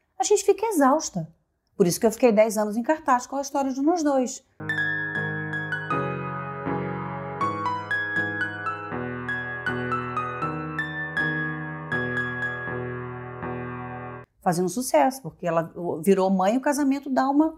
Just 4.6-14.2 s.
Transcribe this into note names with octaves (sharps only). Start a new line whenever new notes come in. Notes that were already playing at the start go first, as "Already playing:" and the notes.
Already playing: G#2 D#3
A6
G#6
G#2 D#3 G#6
G#6
F#6
F#2 C#3 E3 D#6
F#2 C#3 E3
G#2 E3 C#6
B5
G#6
G#2 E3 G#6
F#6
E6
E2 B2
G#6
E2 B2 F#6
E6
D#6
E2 D#3 E6
A6
E2 D#3 G#6
E2 B2 G#6
G#6
G#6
E2 B2
E2 B2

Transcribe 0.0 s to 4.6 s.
a gente fica exausta. Por isso que eu fiquei 10 anos em cartaz com a história de nós dois,